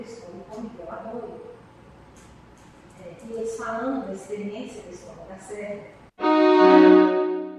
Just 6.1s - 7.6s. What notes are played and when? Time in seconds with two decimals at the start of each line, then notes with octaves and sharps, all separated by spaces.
6.20 D#4 F#4
6.61 F#3 C#4